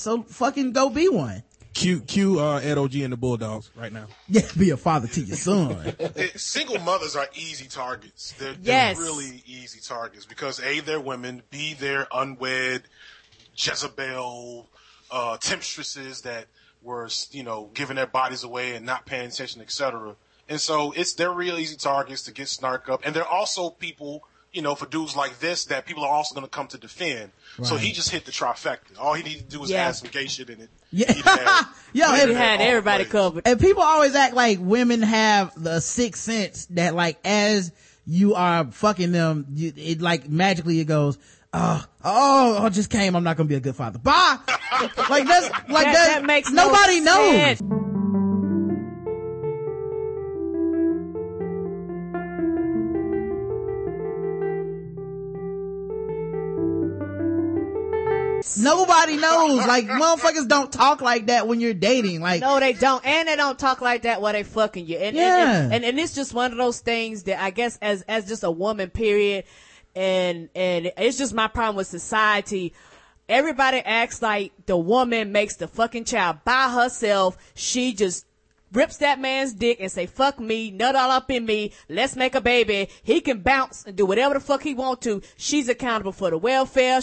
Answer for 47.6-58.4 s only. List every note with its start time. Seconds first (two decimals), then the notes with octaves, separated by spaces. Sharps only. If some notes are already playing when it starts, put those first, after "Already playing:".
Already playing: E2 D3 F3 G3 A3
47.71 D3 A3
47.95 G2 G3
48.14 G3
48.20 G2
48.32 A3
48.43 F3 D4
48.50 E4
48.69 C3 F4
48.94 C2
49.06 A4
49.18 C3
49.43 D3 A4
49.67 E2 G4
49.92 E2 A4
50.17 E2 G4
50.35 E4
50.41 E2
50.54 E4
50.66 E2
50.73 E4
50.91 F3 F4
51.15 G2 A4
51.40 F3 G4
51.65 C2 F4
51.89 F3 F4
52.14 C2 F4
52.38 E2 E4
52.57 F4
52.63 C3
52.75 A3
52.87 E2
52.95 G4
53.13 C2 G4
53.31 F4
53.37 A#2
53.50 A4
53.63 C2
53.68 G4
53.87 E3 F4
53.99 A4
54.05 G4
54.11 E3
54.23 G4
54.35 E3
54.41 G4
54.61 C2
54.85 C3
54.97 G4
55.10 C2
55.34 F3 G4
55.60 C2
55.84 C2
55.90 A4
56.09 E3 A4
56.33 E3 G4
56.57 G2 E4
56.82 G2 D4
57.01 D4
57.06 G2
57.19 E4
57.32 G2
57.38 F4
57.56 E2 G4
57.75 A4
57.81 E2
57.93 A4
58.05 C3 A4
58.11 G4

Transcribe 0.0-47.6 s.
So fucking go be one. Q Q uh Ed OG and the Bulldogs right now. Yeah, be a father to your son. Single mothers are easy targets. They're, they're Yes. really easy targets because A, they're women, B, they're unwed, Jezebel, uh, temptresses that were, you know, giving their bodies away and not paying attention, etc. And so it's, they're real easy targets to get snark up. And they're also people, you know, for dudes like this that people are also going to come to defend. So he just hit the trifecta. All he needed to do was Yeah. add some gay shit in it. Yeah. He'd Yo, he'd had everybody plays. covered. and people always act like women have the sixth sense that like as you are fucking them, you, it like magically it goes, oh, oh, I just came. I'm not gonna be a good father. Bye. like that's like That- that, that makes no nobody knows.